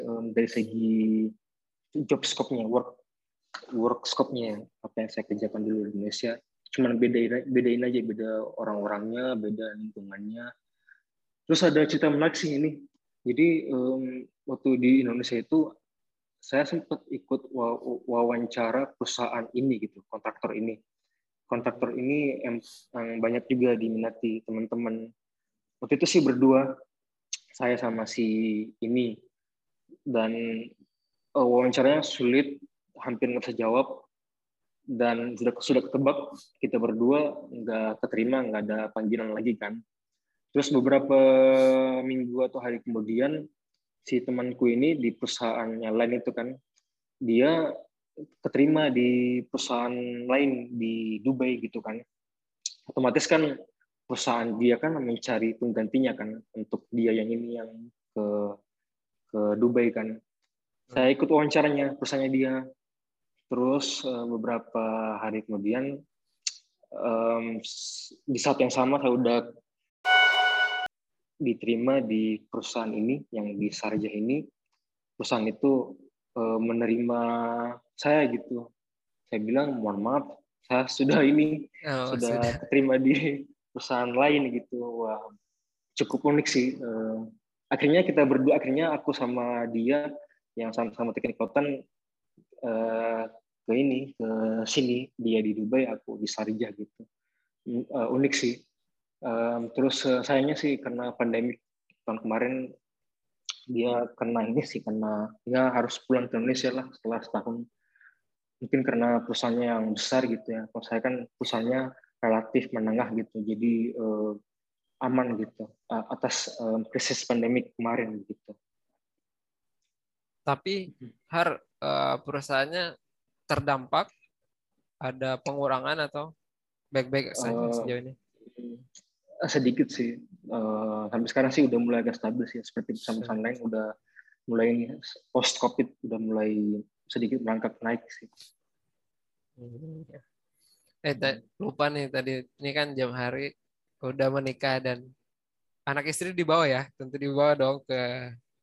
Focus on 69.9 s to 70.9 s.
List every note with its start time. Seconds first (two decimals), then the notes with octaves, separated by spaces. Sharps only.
70.07 F#5
70.37 F#5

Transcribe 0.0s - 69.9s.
um, dari segi job scope-nya work work scope-nya apa yang saya kerjakan dulu di Indonesia. Cuman bedain bedain aja beda orang-orangnya beda lingkungannya. Terus ada cerita menarik sih ini. Jadi um, waktu di Indonesia itu saya sempat ikut wawancara perusahaan ini gitu kontraktor ini. Kontraktor ini yang, banyak juga diminati teman-teman. Waktu itu sih berdua saya sama si ini. Dan uh, wawancaranya sulit hampir nggak bisa jawab. Dan sudah sudah ketebak kita berdua nggak keterima nggak ada panggilan lagi kan. Terus beberapa minggu atau hari kemudian si temanku ini di perusahaannya lain itu kan dia keterima di perusahaan lain di Dubai gitu kan. Otomatis kan perusahaan dia kan mencari penggantinya kan untuk dia yang ini yang ke ke Dubai kan. Saya ikut wawancaranya perusahaannya dia. Terus uh, beberapa hari kemudian um, di saat yang sama saya udah